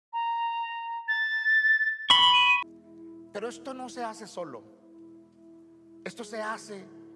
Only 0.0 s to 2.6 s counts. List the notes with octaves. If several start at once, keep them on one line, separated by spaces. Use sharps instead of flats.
A#5
A6
B5 C#6 G7
D#7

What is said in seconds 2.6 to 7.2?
Pero esto no se hace solo. Esto se hace